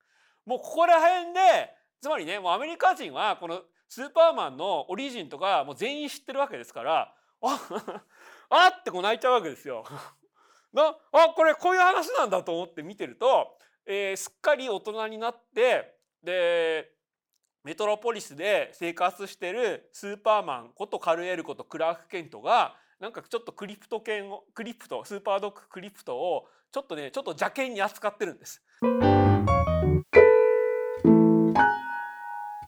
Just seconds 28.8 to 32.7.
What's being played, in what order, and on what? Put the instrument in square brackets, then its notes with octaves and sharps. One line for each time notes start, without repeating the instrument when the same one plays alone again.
[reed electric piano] A#3 B4 C5
[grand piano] G1 D4 G4
[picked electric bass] G#2
[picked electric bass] D#1 F2 [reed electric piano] C#5 F5 [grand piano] C#6
[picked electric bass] E2 [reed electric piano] D#5
[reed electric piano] F2 D3 F#4
[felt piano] A4 B4 B6 D7
E3 A3
G#5 A#5 F#6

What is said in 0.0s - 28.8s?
もうここら辺でつまりねもうアメリカ人はこのスーパーマンのオリジンとかもう全員知ってるわけですからああってこう泣いちゃうわけですよ。なあこれこういう話なんだと思って見てると、えー、すっかり大人になってでメトロポリスで生活してるスーパーマンことカルエルことクラーク・ケントがなんかちょっとクリプト犬をクリプトスーパードッグクリプトをちょっとねちょっと邪険に扱ってるんです。